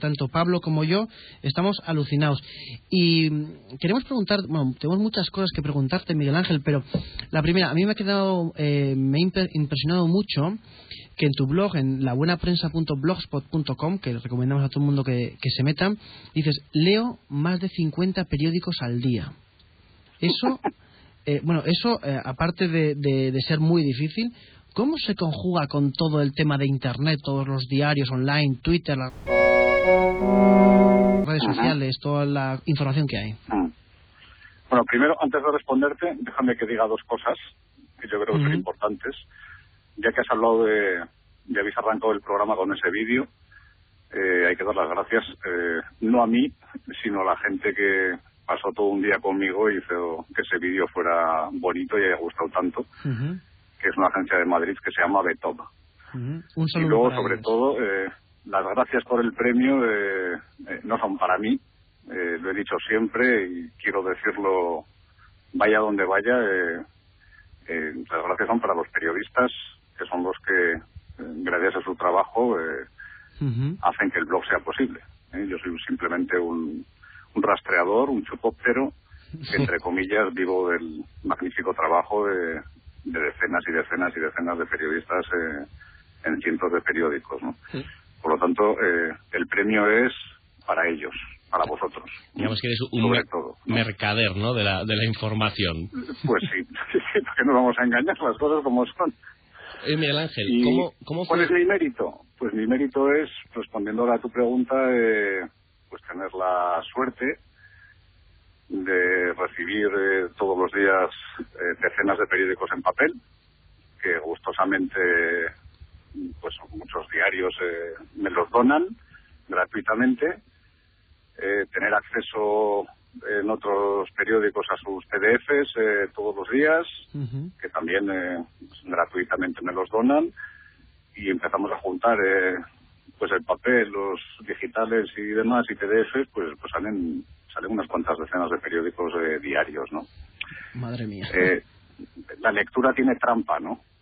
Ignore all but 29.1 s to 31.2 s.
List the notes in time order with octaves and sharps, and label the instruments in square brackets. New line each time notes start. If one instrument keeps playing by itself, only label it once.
[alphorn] B2 [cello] C#5
[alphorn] F#3
[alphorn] B2 [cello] G3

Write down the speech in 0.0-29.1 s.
Tanto Pablo como yo estamos alucinados. Y mm, queremos preguntar, bueno, tenemos muchas cosas que preguntarte, Miguel Ángel, pero la primera, a mí me ha quedado, eh, me ha impresionado mucho que en tu blog, en labuenaprensa.blogspot.com, que recomendamos a todo el mundo que, que se metan, dices, leo más de 50 periódicos al día. Eso, eh, bueno, eso, eh, aparte de, de- de ser muy difícil, ¿cómo se conjuga con todo el tema de Internet, todos los diarios online, Twitter, las